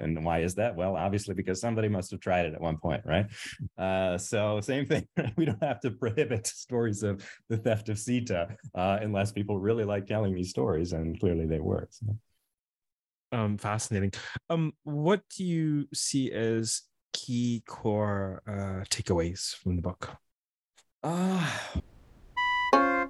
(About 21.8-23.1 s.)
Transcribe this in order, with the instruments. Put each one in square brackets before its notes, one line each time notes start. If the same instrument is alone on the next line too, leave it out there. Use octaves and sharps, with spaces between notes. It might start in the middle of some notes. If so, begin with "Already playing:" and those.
[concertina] B5
[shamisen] C#4 [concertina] F4 C5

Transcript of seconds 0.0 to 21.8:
And why is that? Well, obviously because somebody must have tried it at one point, right? Uh, so same thing. we don't have to prohibit stories of the theft of Sita uh, unless people really like telling these stories, and clearly they were. So. Um, fascinating. Um, what do you see as key core uh, takeaways from the book? Uh,